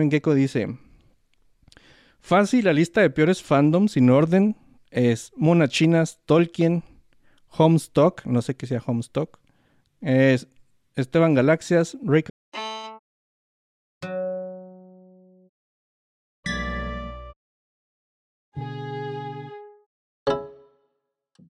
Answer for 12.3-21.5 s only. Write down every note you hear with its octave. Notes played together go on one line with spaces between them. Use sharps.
A3
F#3
B1 F3 G3 A#3 D5 G#6 A6 B6
B2 D3 G#4
C#3 E4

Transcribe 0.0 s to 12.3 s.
M. Gecko dice: Fácil, la lista de peores fandoms sin orden es Mona Chinas, Tolkien, Homestock, no sé qué sea Homestock, es Esteban Galaxias, Rick